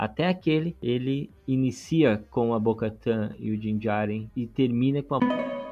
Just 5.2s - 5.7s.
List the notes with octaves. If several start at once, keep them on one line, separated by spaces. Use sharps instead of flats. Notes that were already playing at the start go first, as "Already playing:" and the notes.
B3
D#5
C#5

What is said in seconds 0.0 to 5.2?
Até aquele, ele inicia com a Bo-Katan e o Din Djarin e termina com a